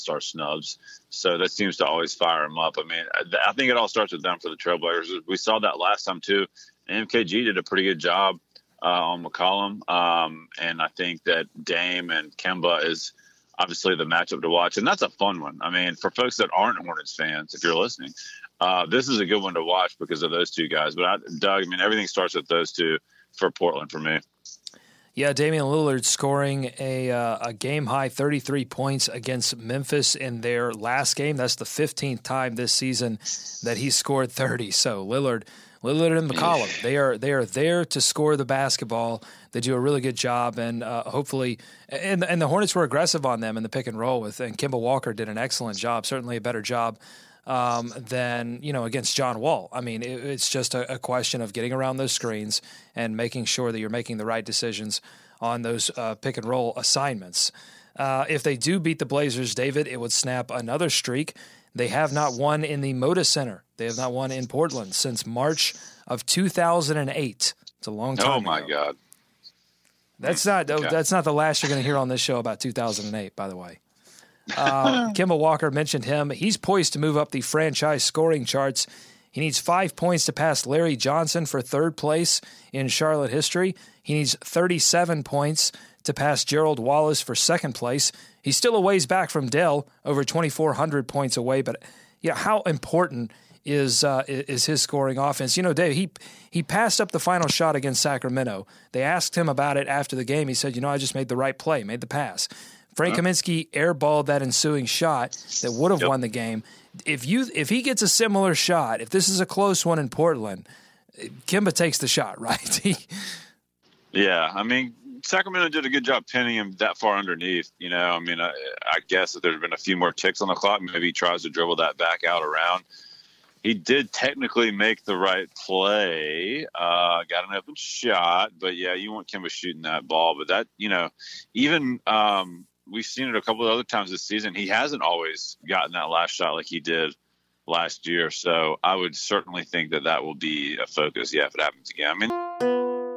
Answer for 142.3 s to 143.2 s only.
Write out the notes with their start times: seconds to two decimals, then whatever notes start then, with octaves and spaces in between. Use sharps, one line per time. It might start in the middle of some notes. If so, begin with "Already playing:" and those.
Already playing: F4
142.60 B3